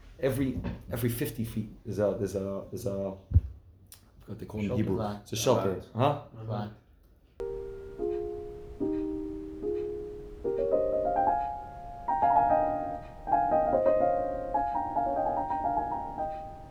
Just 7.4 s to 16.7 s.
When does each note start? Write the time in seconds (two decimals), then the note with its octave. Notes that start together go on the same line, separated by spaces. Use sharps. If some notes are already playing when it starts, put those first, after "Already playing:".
Already playing: G4 A#4
7.99 F4 G#4
8.80 D#4 G4
9.62 F4 G#4
10.44 G4 A#4
10.58 A#4 C#5
10.71 C5 D#5
10.92 D#5
11.05 F5
11.16 G5
11.27 F5 G#5
12.08 G5 A#5
12.22 F5 G#5
12.30 A#5
12.36 F5 G#5
12.50 D#5 G5
13.27 G5
13.31 F5 G#5
13.51 D#5 G5
13.66 F5
13.73 C5 D#5
13.86 C5 D#5
14.00 C#5 F5
14.54 F5 G#5
14.74 G5 A#5
14.96 F5 G#5
15.06 C#5 F5
15.16 D#5 G5
15.26 F5 G#5
15.36 G5 A#5
15.50 G5 A#5
15.64 F5 G#5
15.77 F5 G#5
15.90 G5 A#5
16.18 D#5 G5